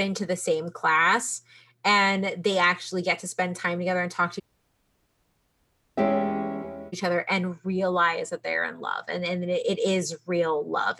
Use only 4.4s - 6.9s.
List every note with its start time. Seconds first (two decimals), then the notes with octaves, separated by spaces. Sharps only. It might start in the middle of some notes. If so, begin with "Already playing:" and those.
5.97 E2 G#3 C#4 E4 G4 E5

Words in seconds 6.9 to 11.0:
each other and realize that they're in love and, and it, it is real love